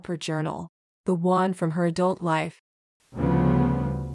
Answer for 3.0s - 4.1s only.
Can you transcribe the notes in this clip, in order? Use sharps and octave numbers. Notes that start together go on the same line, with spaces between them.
D2 C#3 F3 G3 B3